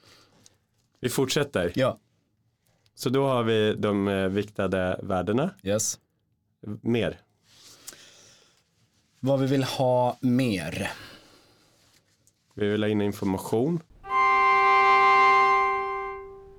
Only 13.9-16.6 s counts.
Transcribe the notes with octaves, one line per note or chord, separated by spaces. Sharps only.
G4 C6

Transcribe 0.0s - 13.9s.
vi fortsätter. ja. Så då har vi de eh, viktade värdena. yes. Mer. Vad vi vill ha mer. Vi vill ha in information.